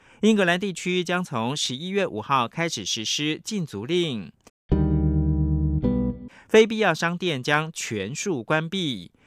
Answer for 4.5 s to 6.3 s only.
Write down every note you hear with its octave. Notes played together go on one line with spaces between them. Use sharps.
D2 D#3 G3
B1 G3 B3